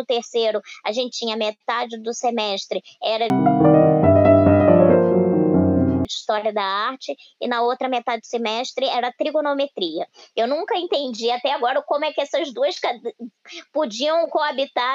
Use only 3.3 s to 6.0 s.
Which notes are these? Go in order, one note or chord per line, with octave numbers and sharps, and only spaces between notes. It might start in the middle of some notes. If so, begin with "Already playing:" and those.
Already playing: C3 G3 F#5
D#3
F5
D#3 D5
D#5
D#3
G2 E5
D#5
G2 E5
G2 D#5
D#5
F3 D5
C#5
A#3 C5
F#3
D#3
F#2
C3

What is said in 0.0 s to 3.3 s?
terceiro a gente tinha metade do semestre era